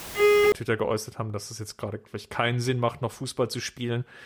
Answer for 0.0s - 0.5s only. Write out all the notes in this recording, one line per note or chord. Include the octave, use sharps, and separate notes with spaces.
G#4